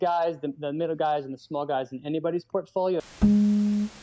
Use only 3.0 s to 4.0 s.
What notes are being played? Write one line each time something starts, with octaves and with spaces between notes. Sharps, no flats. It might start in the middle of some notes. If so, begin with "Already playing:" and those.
G#3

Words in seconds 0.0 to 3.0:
guys, the, the middle guys, and the small guys in anybody's portfolio